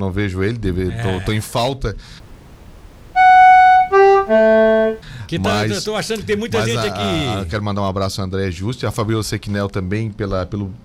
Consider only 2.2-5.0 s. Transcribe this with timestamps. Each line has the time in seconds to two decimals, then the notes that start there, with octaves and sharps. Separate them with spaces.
3.16 F#5
3.92 G4
4.29 A3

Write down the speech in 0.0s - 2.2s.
não vejo ele, estou é. em falta.